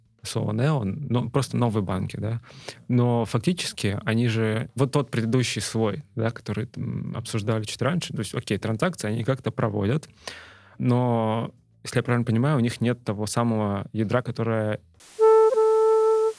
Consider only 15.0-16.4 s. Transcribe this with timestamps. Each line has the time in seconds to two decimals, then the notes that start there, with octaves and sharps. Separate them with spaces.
15.20 A4
15.51 C5
15.55 A4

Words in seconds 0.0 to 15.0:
слово Neo, ну, просто новые банки, да. Но фактически они же, вот тот предыдущий свой, да, который обсуждали чуть раньше, то есть, окей, транзакции они как-то проводят, но, если я правильно понимаю, у них нет того самого ядра, которое